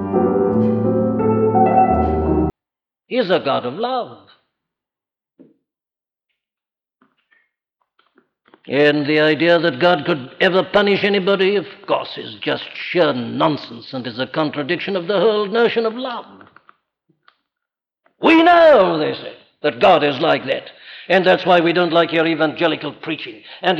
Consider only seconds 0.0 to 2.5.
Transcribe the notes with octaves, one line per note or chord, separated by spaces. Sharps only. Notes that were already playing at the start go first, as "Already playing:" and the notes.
Already playing: G2 G4
F#3 B3 G4
A2
F#3 C4
A2 A4
A4
F#3 C4 F#5
E5
F#5
D#2
D#3 F#3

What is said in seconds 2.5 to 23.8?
is a God of love. And the idea that God could ever punish anybody, of course, is just sheer nonsense and is a contradiction of the whole notion of love. We know, they say, that God is like that. And that's why we don't like your evangelical preaching and